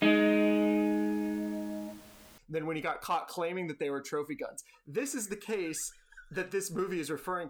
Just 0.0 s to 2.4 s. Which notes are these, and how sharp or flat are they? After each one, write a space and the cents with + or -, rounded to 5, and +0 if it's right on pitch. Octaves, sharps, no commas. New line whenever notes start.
G#3 +15 D#4 +0